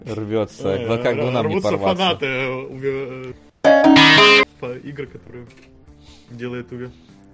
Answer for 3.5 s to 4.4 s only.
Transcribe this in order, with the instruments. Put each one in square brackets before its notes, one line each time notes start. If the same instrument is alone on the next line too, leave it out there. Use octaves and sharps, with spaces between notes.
[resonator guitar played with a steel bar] C#4 [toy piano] D5 D#5 F5
[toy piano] C#4 [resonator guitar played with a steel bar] D#4
[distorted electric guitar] D#3 [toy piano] B5 D6
[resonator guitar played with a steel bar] G#3 [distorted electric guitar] C4